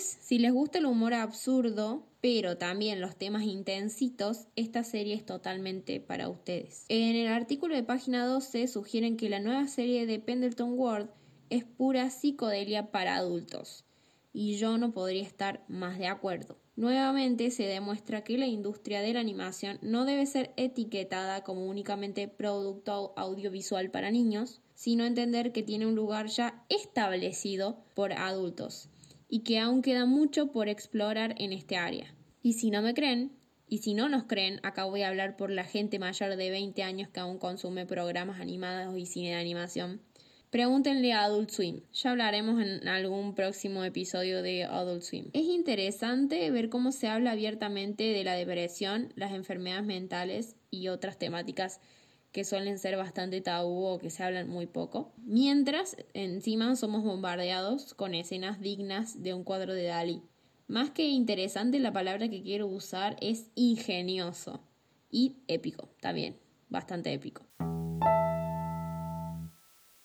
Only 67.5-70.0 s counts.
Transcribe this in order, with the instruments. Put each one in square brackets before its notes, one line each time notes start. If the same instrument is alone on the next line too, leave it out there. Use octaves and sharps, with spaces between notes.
[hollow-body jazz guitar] E2
[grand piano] E5 A5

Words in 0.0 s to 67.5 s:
Si les gusta el humor absurdo, pero también los temas intensitos, esta serie es totalmente para ustedes. En el artículo de página 12 sugieren que la nueva serie de Pendleton Ward es pura psicodelia para adultos. Y yo no podría estar más de acuerdo. Nuevamente se demuestra que la industria de la animación no debe ser etiquetada como únicamente producto audiovisual para niños, sino entender que tiene un lugar ya establecido por adultos y que aún queda mucho por explorar en este área. Y si no me creen, y si no nos creen, acá voy a hablar por la gente mayor de 20 años que aún consume programas animados y cine de animación. Pregúntenle a Adult Swim. Ya hablaremos en algún próximo episodio de Adult Swim. Es interesante ver cómo se habla abiertamente de la depresión, las enfermedades mentales y otras temáticas que suelen ser bastante tabú o que se hablan muy poco, mientras encima somos bombardeados con escenas dignas de un cuadro de Dalí. Más que interesante, la palabra que quiero usar es ingenioso y épico también, bastante épico.